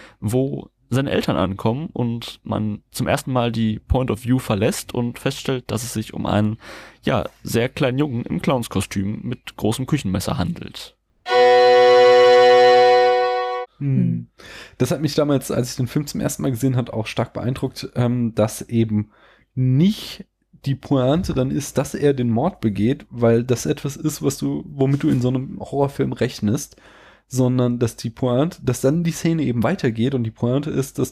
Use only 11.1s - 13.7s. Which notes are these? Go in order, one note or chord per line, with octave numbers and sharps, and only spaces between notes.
F#4 B4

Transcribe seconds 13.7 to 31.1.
Hm. Das hat mich damals, als ich den Film zum ersten Mal gesehen habe, auch stark beeindruckt, ähm, dass eben nicht die Pointe dann ist, dass er den Mord begeht, weil das etwas ist, was du, womit du in so einem Horrorfilm rechnest, sondern dass die Pointe, dass dann die Szene eben weitergeht und die Pointe ist, dass